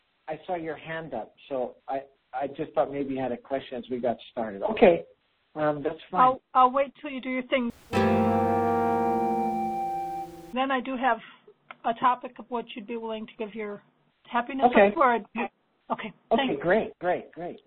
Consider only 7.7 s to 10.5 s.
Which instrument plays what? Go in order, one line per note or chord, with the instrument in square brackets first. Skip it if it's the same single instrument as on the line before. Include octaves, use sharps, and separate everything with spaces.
[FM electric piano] G2 A3 [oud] E3 F3 G4 [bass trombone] A#3 [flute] G5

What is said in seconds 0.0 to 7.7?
I saw your hand up, so I, I just thought maybe you had a question as we got started. Okay, um, that's fine. I'll, I'll wait till you do your thing.